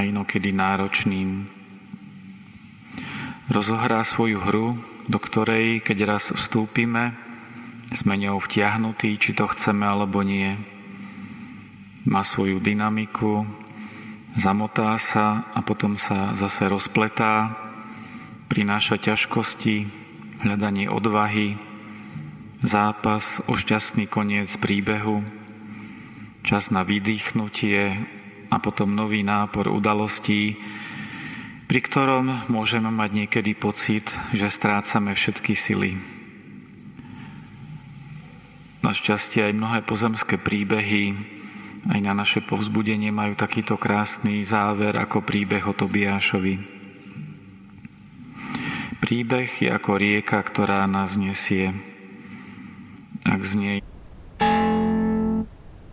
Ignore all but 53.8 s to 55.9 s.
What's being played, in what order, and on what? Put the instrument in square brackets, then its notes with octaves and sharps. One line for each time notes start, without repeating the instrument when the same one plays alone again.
[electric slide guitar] F2 A3 G#5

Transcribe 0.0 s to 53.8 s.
inokedy náročným. Rozohrá svoju hru, do ktorej, keď raz vstúpime, sme ňou vtiahnutí, či to chceme alebo nie má svoju dynamiku, zamotá sa a potom sa zase rozpletá, prináša ťažkosti, hľadanie odvahy, zápas o šťastný koniec príbehu, čas na vydýchnutie a potom nový nápor udalostí, pri ktorom môžeme mať niekedy pocit, že strácame všetky sily. Našťastie aj mnohé pozemské príbehy aj na naše povzbudenie majú takýto krásny záver ako príbeh o Tobiášovi. Príbeh je ako rieka, ktorá nás nesie. Ak z nej